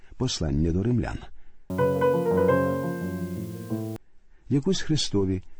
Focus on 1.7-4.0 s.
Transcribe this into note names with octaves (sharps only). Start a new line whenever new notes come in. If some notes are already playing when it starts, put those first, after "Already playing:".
Already playing: F#2
C#3 B4
A#3
B4
F3
F#2 A#4
B4
C#3 C5
A#3
F3
F#2
F3
A2
A#3
A2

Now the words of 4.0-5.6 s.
Якось Христові,